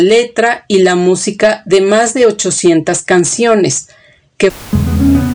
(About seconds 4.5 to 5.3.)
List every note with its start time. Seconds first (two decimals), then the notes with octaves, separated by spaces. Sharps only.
4.72 E1 E2 C#3 G#3
4.86 B3
5.00 C#4
5.15 C#3 B3